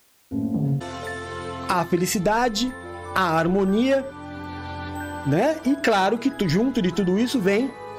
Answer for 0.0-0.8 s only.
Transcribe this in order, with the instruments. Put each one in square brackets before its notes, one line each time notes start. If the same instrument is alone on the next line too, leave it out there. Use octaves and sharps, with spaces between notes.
[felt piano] F#1 A2
[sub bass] C#3